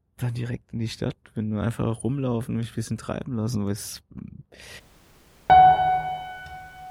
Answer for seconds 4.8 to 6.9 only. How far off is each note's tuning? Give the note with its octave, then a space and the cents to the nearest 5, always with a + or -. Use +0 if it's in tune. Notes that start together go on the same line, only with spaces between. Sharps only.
F#5 +5